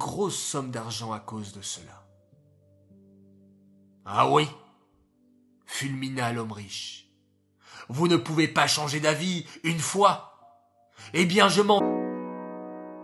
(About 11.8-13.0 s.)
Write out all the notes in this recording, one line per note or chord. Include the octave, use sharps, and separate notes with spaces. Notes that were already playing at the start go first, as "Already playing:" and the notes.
Already playing: F#3 B3 D#4 G#4